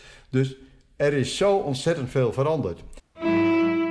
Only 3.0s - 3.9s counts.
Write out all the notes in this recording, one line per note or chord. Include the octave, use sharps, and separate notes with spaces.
G#2 F#3 E4